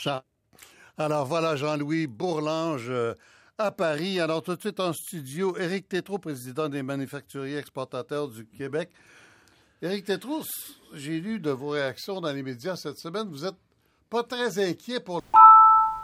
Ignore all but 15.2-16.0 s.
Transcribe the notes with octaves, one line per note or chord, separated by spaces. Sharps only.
A5 B5 E6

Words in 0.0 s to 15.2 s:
Ça. Alors voilà Jean-Louis Bourlange euh, à Paris. Alors tout de suite en studio, Éric Tétrault, président des manufacturiers exportateurs du Québec. Éric Tétrault, j'ai lu de vos réactions dans les médias cette semaine. Vous êtes pas très inquiet pour